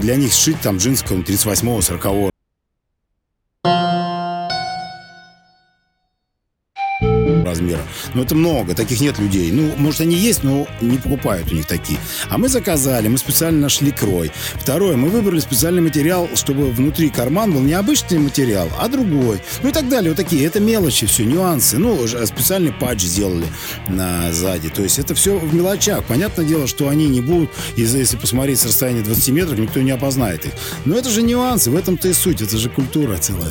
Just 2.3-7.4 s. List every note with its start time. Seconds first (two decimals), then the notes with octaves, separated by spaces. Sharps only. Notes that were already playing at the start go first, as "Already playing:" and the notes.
3.65 F3
4.50 F#5
6.77 G5
7.02 A#1 A4
7.26 E3 D4 A4